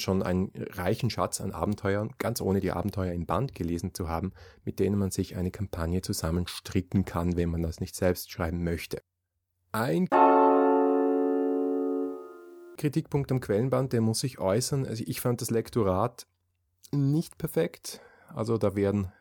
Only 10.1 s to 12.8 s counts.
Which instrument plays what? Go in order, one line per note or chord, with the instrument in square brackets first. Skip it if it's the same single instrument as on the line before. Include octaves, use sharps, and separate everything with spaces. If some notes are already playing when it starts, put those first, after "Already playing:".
[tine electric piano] C#4 F#4 A4 [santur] F4 D#5 A5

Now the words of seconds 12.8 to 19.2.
Kritikpunkt am Quellenband, der muss ich äußern. Also ich fand das Lektorat nicht perfekt. Also da werden